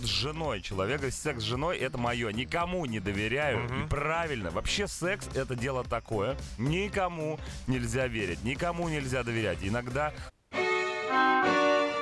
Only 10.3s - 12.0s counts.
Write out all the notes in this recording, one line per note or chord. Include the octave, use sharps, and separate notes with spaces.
F#4 A4 D#5
C4 D#4 F#4
D4 F#4 A#4 D5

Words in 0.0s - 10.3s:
с женой. Человек говорит, секс с женой это мое, никому не доверяю. И правильно, вообще секс это дело такое, никому нельзя верить, никому нельзя доверять, иногда